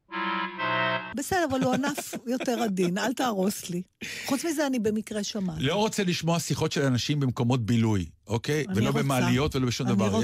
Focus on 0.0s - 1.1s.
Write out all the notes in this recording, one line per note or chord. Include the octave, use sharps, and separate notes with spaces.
F#3 G3 E4 F4
B2 F#3 D#4 C5 E5 C6